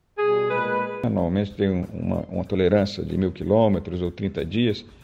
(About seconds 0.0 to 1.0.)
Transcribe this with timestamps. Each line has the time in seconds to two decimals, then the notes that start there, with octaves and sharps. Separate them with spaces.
0.18 B2 G3 G#4
0.50 A#2 G#3 B4